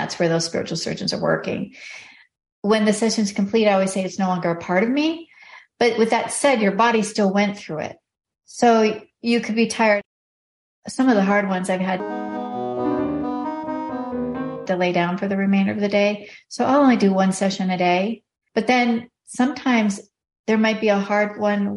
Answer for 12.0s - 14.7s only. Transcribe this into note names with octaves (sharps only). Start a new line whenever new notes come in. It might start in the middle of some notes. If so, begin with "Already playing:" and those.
Already playing: G#3 D#4
B3
B3
B2
B3 D#4
D4
C4
D#2 D4
B3
D#4
C4 D#4
B3 C4
D#2 B3
D#3 C4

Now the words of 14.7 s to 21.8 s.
to lay down for the remainder of the day. So I'll only do one session a day. But then sometimes there might be a hard one